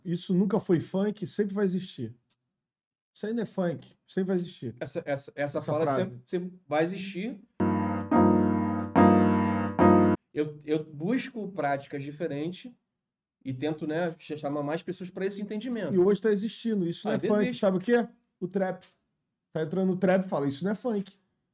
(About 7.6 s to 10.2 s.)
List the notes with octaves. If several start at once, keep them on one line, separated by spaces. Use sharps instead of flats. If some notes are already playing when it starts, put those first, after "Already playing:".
Already playing: G2 F3 A#3 D#4
G2 F3 A#3 D#4
G2 F3 A#3 D#4
G2 F3 A#3 D#4